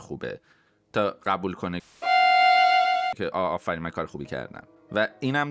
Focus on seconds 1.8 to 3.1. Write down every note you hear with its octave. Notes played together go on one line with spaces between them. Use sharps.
F5 F#5